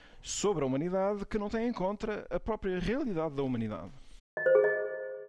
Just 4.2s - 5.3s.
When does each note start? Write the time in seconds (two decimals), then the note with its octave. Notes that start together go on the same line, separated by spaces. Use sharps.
4.37 D#5
4.46 C5
4.55 G#4
4.64 D#5